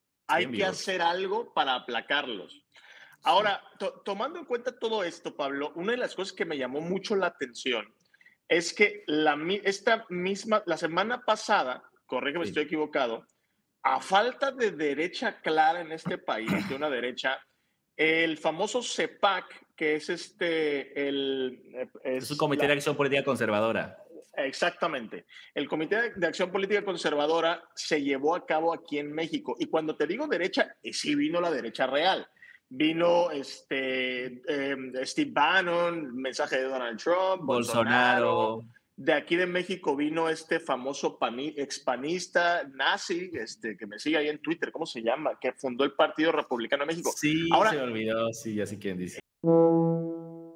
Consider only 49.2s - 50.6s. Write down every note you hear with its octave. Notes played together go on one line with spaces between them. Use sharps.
E3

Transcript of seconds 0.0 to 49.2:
hay que hacer algo para aplacarlos. Ahora, tomando en cuenta todo esto, Pablo, una de las cosas que me llamó mucho la atención es que la, esta misma, la semana pasada, corre que me estoy equivocado, a falta de derecha clara en este país, de una derecha, el famoso CEPAC, que es este, el... Es, un comité de acción política conservadora. Exactamente. El Comité de Acción Política Conservadora se llevó a cabo aquí en México. Y cuando te digo derecha, eh, sí vino la derecha real. Vino este, em, Steve Bannon, mensaje de Donald Trump, Bolsonaro. De aquí de México vino este famoso expanista nazi, este, que me sigue ahí en Twitter, ¿cómo se llama? Que fundó el Partido Republicano de México. Sí, Ahora, se me olvidó, sí, ya sé quién dice.